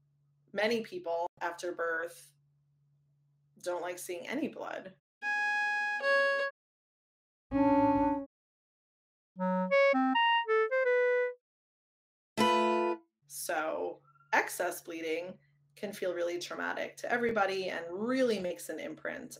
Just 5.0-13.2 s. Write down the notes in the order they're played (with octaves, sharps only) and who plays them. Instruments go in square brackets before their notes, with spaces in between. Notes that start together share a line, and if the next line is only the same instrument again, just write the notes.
[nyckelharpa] G#5
C#5
[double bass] C#4 [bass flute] D4
[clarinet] F#3
C#5
C4
A#5
A4
C5
B4
[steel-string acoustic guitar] A3 F4 B4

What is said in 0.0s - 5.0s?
many people after birth don't like seeing any blood.